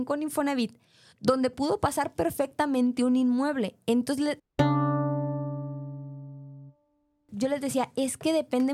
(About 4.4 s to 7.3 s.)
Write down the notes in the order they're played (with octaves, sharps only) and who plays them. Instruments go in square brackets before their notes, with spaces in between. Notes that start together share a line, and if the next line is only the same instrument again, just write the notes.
[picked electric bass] C#3 [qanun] D4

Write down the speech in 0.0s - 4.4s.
con Infonavit donde pudo pasar perfectamente un inmueble. Entonces